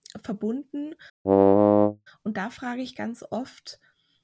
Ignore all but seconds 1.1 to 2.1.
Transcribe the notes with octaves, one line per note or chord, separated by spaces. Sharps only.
G2
G#2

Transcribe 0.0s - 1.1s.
verbunden.